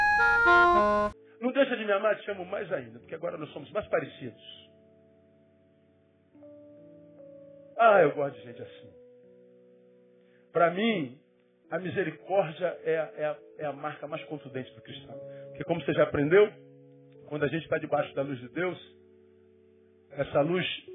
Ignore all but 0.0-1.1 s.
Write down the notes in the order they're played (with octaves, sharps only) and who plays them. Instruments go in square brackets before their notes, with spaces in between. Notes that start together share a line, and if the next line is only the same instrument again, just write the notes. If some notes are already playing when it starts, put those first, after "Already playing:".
Already playing: [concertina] G#5
A#4
F4
G#3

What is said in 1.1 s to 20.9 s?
Não deixa de me amar, te amo mais ainda, porque agora nós somos mais parecidos. Ah, eu gosto de gente assim. Para mim, a misericórdia é é, é a, marca mais contundente do cristão. Porque como você já aprendeu, quando a gente está debaixo da luz de Deus, essa luz